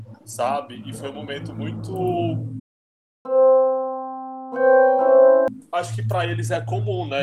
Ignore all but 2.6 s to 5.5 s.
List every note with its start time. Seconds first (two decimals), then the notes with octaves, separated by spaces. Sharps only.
3.25 C4
4.52 B3 C4 C#5 G5
4.98 C4 C#4 E4 C5